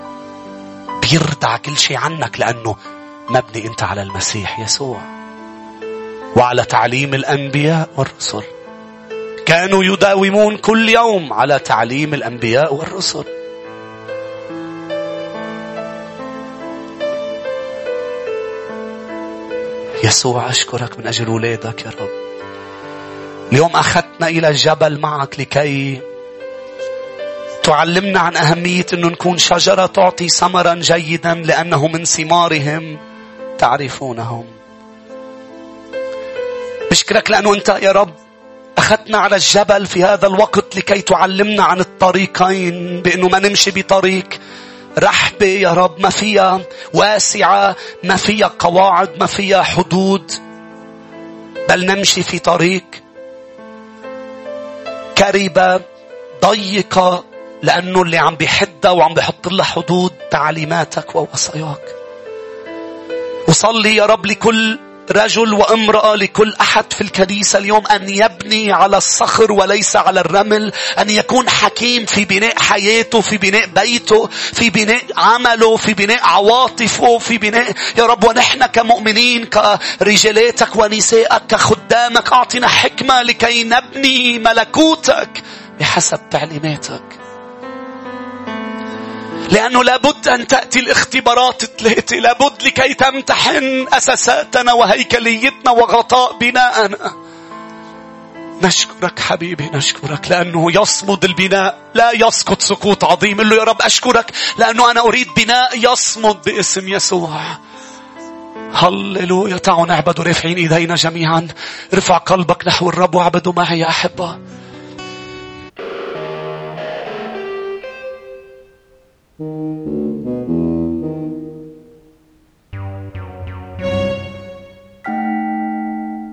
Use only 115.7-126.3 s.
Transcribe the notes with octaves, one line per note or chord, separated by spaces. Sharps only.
G4 A4 A#4 C#5
D#3 G4 D#5
A#4 B4 C#5 D#5 F5 G#5
A3 G#4 A4 F#5
G4
C5
D#3
D2
B2
E2
D#3
G2
F#2
F#2
G1 C2 F#3 C#5
A3 D#4 F#5 G5 F6 B6